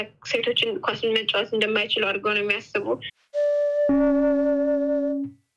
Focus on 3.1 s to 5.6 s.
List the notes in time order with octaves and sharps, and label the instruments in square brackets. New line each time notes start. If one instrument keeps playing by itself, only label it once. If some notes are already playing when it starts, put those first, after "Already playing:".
[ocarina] D5
[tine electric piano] C#4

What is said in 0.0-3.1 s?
ሴቶችን ኳስ መጫወት እንደማይችሉ አድርገው ነው የሚያስቡ።